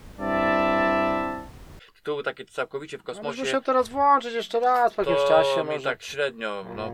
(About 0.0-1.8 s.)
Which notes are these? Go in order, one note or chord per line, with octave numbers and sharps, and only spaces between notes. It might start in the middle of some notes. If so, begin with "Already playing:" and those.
G2 C4 E4 D5 E5 A5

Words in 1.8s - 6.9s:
tytuły takie całkowicie w No, kosmosie. muszę teraz włączyć jeszcze raz po jakimś czasie mi może. tak średnio, no Mhm.